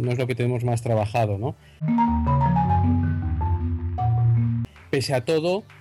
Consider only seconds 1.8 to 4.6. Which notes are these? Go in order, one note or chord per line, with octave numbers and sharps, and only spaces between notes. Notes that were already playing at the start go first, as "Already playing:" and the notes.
Already playing: D#3
A#3
A#5
D#2
C#3 B5
F3 A#5
G#5
F#2
G#5
B3
D#3
D#2
F2
B3
F2
A#2 F#5
A#2
A#3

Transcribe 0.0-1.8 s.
no es lo que tenemos más trabajado, ¿no?